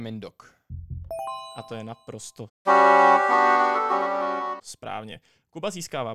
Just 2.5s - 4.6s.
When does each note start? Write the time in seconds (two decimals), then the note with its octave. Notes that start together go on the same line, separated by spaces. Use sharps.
2.66 G3 C#4 F#4 G4
3.29 B3 D4 F#4
3.59 G4
3.74 A4
3.90 G3 C#4 F#4 G4
4.01 F#4
4.05 G4
4.21 F#4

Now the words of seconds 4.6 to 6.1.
správně. Kuba získává